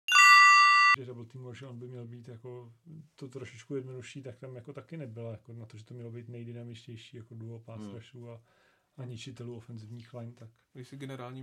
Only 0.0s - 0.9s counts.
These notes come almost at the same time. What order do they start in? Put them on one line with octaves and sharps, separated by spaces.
F7 F#6 D6 B6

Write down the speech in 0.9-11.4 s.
těch double teamů, že on by měl být jako to trošičku jednodušší, tak tam jako taky nebyla, jako na to, že to mělo být nejdynamičtější jako duo pass hmm. a a ničitelů ofenzivních line, tak. Když si generální